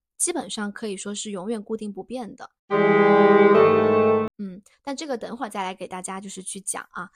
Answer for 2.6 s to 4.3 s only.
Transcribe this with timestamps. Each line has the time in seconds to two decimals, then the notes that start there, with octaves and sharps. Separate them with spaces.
2.70 E3 G3 G#3 G4
3.54 G#2 D#3 A3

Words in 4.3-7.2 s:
嗯，但这个等会儿再来给大家就是去讲啊。